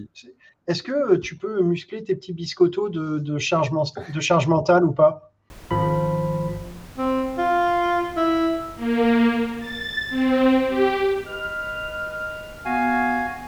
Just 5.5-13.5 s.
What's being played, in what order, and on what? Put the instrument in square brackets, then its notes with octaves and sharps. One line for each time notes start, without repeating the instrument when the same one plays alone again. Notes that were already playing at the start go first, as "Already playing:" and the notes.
[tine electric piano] G#1 F3 B5
[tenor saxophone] C4
F4
E4
[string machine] A#3
A6
C4
G4
[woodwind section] B4 D#5 F6
[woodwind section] B3 [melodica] F#4 F5 G#5